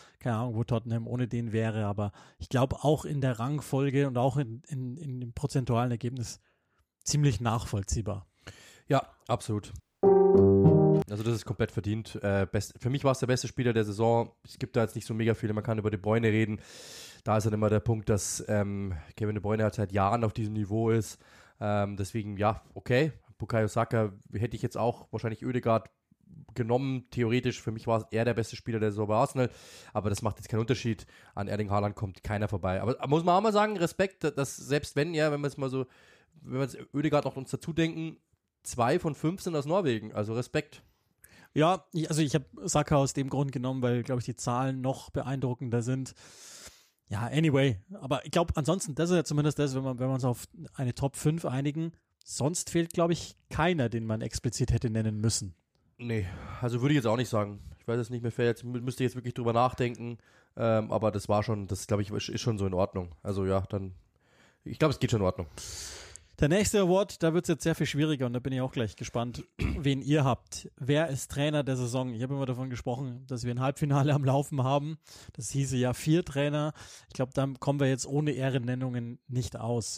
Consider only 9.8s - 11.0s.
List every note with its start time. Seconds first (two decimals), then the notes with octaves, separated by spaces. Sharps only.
10.03 F#3 G4
10.34 G2
10.64 D#3 G3